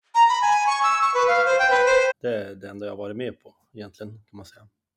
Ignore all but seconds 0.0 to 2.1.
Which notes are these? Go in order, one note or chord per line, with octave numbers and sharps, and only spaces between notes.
A#5
B5
G#5
C#6
E6
C#6
B4
F5
C5
G5
B4
C5